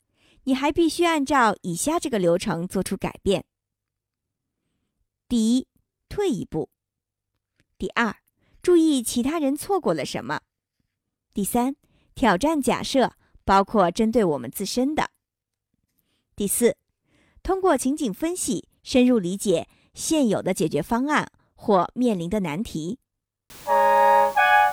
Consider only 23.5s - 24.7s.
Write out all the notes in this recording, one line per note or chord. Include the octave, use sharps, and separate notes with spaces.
G#3 C#5 G#5 A#5
D5 F#5 G#5